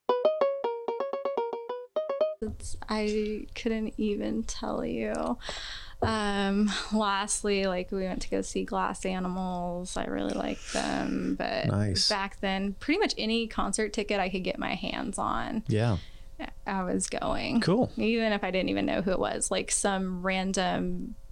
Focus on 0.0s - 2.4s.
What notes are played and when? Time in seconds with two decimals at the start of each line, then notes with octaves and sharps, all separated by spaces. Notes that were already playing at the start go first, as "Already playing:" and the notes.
0.09 B4
0.25 D#5
0.41 C#5
0.64 A#4
0.88 A#4
1.00 C#5
1.13 C#5
1.25 C#5
1.37 A#4
1.53 A#4
1.69 B4
1.96 D#5
2.09 C#5
2.21 D#5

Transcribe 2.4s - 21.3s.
It's I couldn't even tell you. Um, lastly, like we went to go see Glass Animals. I really liked them, but Nice. back then, pretty much any concert ticket I could get my hands on. yeah. I was going. Cool. Even if I didn't even know who it was, like some random